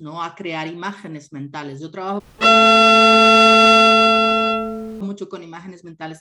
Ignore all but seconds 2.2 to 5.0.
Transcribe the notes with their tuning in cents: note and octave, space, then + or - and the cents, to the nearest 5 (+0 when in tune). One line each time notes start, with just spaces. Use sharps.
A3 +0 E5 +45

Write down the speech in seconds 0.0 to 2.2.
¿no? A crear imágenes mentales. Yo trabajo